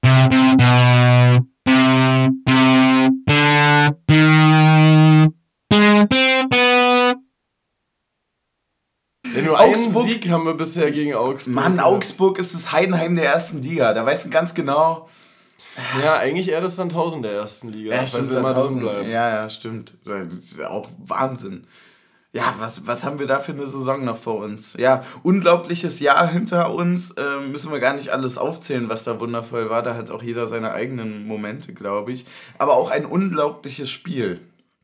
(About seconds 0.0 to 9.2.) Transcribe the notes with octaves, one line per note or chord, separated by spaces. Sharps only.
C3
C3
B2
C3
C3
D3
D#3
G#3
C4
B3